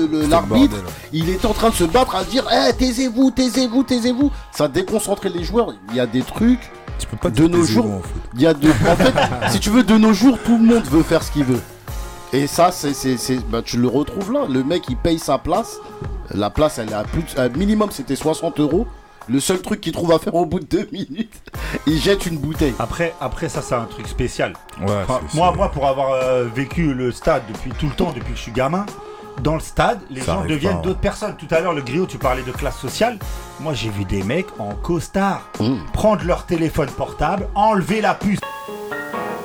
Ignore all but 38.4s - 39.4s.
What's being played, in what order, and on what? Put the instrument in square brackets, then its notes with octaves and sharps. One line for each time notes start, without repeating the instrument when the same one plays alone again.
[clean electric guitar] C#5 [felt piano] A5
[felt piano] G#3
[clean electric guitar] D3 [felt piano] F6 A#6
[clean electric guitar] E2 B2 F3 [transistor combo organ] G#3 A#3 [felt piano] B4 A#5 C#6